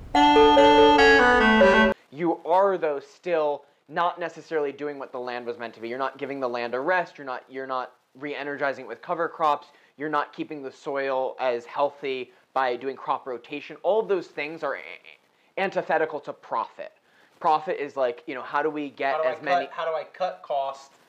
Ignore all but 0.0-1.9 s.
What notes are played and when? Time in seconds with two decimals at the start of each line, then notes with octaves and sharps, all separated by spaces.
0.15 D4 F#5
0.36 A4
0.57 D4 C#5
0.78 A4
0.98 C#4 F#5
1.19 B3 C#6
1.40 A3 C#6
1.61 G3 C#5
1.74 A3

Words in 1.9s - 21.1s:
you are though still not necessarily doing what the land was meant to be. You're not giving the land a rest. You're not you're not re-energizing it with cover crops. You're not keeping the soil as healthy by doing crop rotation. All of those things are antithetical to profit. Profit is like you know how do we get do as cut, many how do I cut cost?